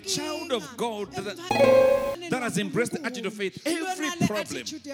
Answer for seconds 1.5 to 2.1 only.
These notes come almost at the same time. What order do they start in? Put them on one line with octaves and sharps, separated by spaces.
G#5 E5 C#5 C5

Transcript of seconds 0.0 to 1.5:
child of God that,